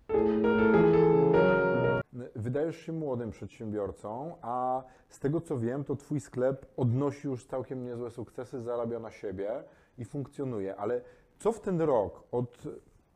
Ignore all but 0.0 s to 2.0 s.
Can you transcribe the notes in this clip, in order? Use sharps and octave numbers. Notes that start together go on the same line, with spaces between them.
A4
A2 G#4
A2
A#4
A2 A4
E3 G#4
E3 A4
C#3
F#3 A#4
F#3
B2
A#4